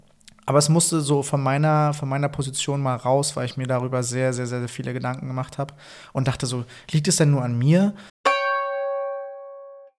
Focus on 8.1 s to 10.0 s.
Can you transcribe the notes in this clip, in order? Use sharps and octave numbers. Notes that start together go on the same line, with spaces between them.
C#5 G5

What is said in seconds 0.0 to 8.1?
aber es musste so von meiner, von meiner Position mal raus, weil ich mir darüber sehr, sehr, sehr viele Gedanken gemacht habe und dachte so, liegt es denn nur an mir?